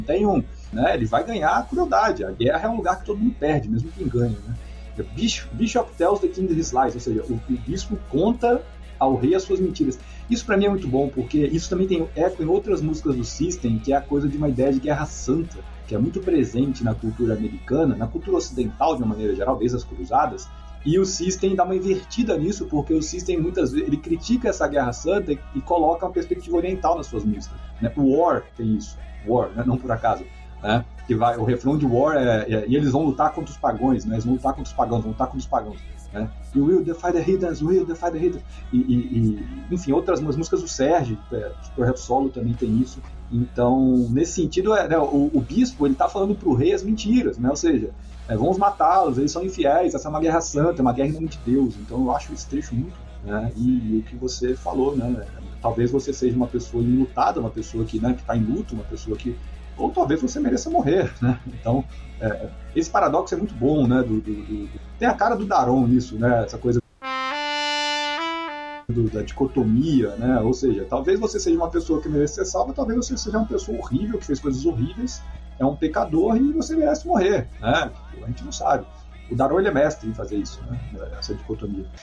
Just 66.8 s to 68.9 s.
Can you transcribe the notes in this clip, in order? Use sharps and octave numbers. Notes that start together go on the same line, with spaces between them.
C4
D4
E4
D4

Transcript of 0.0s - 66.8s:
tem um, né? Ele vai ganhar a crueldade. A guerra é um lugar que todo mundo perde, mesmo quem ganha, né? Bishop, Bishop tells the king his lies, ou seja, o bispo conta ao rei as suas mentiras. Isso para mim é muito bom, porque isso também tem eco em outras músicas do System, que é a coisa de uma ideia de guerra santa, que é muito presente na cultura americana, na cultura ocidental de uma maneira geral, desde as cruzadas, e o System dá uma invertida nisso, porque o System muitas vezes ele critica essa guerra santa e coloca uma perspectiva oriental nas suas músicas. Né? O War tem isso, War, né? não por acaso. Né? Que vai, o refrão de War é, é, e eles vão lutar contra os pagões, né? eles vão lutar contra os pagãos, vão lutar contra os pagãos. Né? E Will Defy the Hiddens, Will Defy the Hiddens. E, e, e, enfim, outras músicas do Sérgio, é, projeto solo também tem isso. Então, nesse sentido, é, né, o, o, bispo ele está falando para o rei as mentiras, né? ou seja, é, vamos matá-los, eles são infiéis, essa é uma guerra santa, é uma guerra em nome de Deus. Então, eu acho esse trecho muito. Né? E, e, o que você falou, né? talvez você seja uma pessoa enlutada, uma pessoa que né, está em luto, uma pessoa que ou talvez você mereça morrer, né? Então, é, esse paradoxo é muito bom, né? Do, do, do, tem a cara do Daron nisso, né? Essa coisa